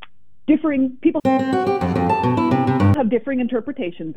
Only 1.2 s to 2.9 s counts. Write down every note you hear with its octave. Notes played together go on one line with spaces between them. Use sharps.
C4
C4
F#4
G4
F2
F2
A5
B2
E4
C3
C3
G2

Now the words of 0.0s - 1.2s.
differing people